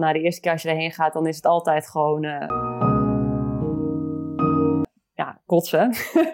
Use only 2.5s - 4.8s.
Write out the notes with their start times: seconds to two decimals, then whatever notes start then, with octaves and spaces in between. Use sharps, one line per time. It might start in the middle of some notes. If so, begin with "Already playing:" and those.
Already playing: B1 B2 A#3 D#6
2.81 C#2 B2 G#3 D#6
3.60 F#2 D#3 A#3
4.39 F#2 D#3 A#3 D#6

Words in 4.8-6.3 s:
ja, kotsen.